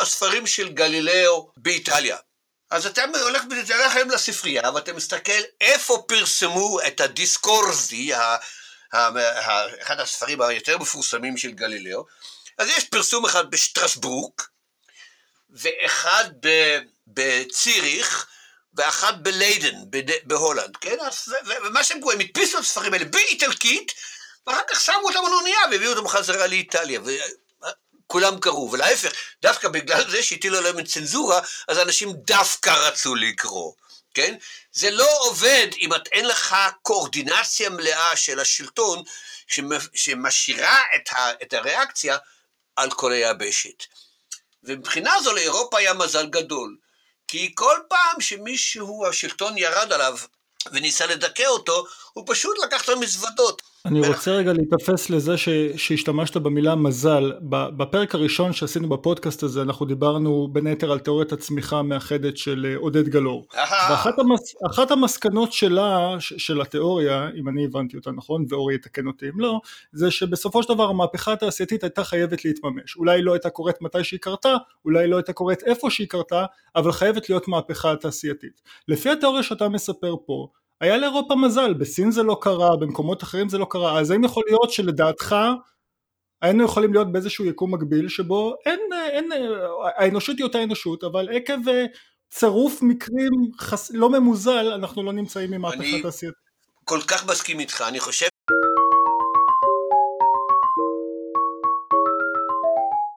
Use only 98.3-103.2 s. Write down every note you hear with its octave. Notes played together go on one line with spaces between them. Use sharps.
E4 A#4 C#5 F6
E6
C#6
C#6
A#5
C6
C#6
C6
G4 C#5 C6
G#5
A#5
C6
C#6
C6
E4 A#4 C#5
C#6
C#6
E4 G#4 C#5 C#6
E6
F6
E6
C6
E5
G5
G#5